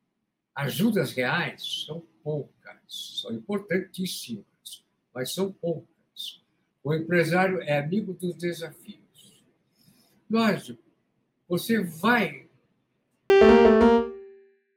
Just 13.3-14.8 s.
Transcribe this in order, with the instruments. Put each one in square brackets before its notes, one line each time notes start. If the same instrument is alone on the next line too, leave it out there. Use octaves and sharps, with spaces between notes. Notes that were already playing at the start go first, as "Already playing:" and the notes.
Already playing: [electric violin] G4
[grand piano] A3
A#3
A3
A#3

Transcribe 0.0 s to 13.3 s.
Ajudas reais são poucas, são importantíssimas, mas são poucas. O empresário é amigo dos desafios. Lógico, você vai